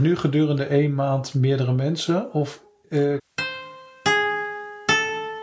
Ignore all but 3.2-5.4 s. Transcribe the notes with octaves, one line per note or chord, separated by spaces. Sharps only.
C5
G#4
A4